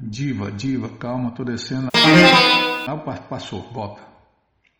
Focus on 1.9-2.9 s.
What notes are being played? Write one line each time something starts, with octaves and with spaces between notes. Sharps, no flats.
A#3
D#3
F3
C4
B3